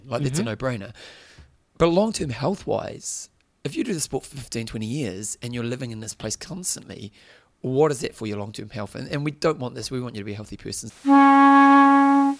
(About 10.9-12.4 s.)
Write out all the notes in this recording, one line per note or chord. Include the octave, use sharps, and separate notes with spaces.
C#4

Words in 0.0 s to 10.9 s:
Like that's a Mhm. no-brainer. But long-term health-wise, if you do the sport for 15, 20 years and you're living in this place constantly, what is that for your long term health? And, and we don't want this. We want you to be a healthy person.